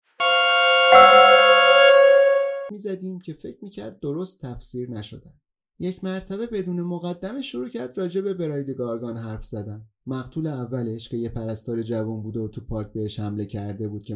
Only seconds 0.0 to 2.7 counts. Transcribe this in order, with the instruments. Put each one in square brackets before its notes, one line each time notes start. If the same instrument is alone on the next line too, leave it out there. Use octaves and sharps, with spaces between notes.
[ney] C5 [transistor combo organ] F5 C#6
[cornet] C#5 [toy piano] F#5 E6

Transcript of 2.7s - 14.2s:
می‌زدیم که فکر می‌کرد درست تفسیر نشدن. یک مرتبه بدون مقدمه شروع کرد راجع به براید گارگان حرف زدن. مقتول اولش که یه پرستار جوان بوده و تو پارک بهش حمله کرده بود که